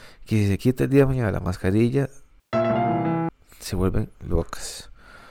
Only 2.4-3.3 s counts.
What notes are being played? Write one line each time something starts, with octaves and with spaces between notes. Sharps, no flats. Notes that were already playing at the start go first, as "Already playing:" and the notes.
A#2 E5
E5
C2
F5
E3
E3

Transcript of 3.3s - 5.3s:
se vuelven locas.